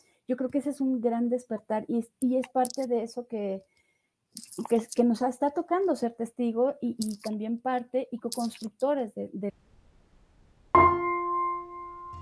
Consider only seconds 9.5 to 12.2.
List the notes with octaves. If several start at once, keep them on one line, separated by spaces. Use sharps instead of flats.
F4 C6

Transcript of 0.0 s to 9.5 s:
Yo creo que ese es un gran despertar y es, y es parte de eso que, que, que, nos está tocando ser testigo y, y también parte y co-constructores de, de